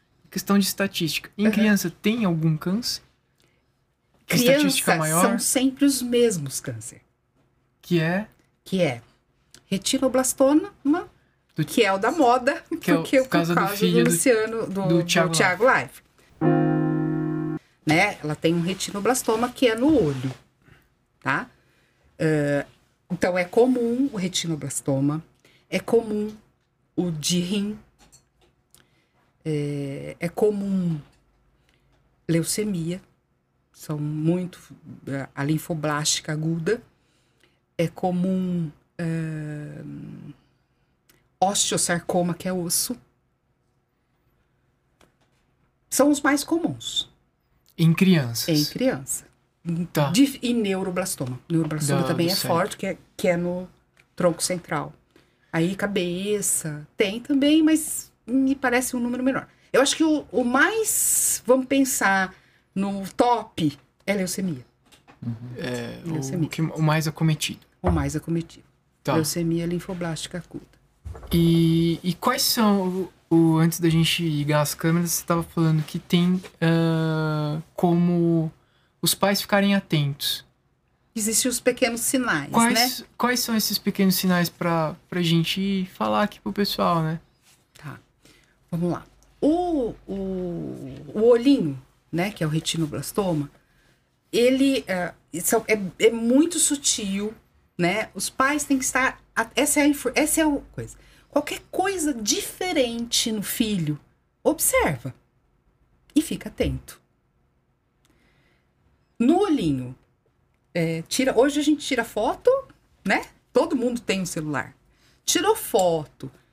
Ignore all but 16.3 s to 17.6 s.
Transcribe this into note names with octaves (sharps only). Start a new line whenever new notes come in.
D#3 C4 F4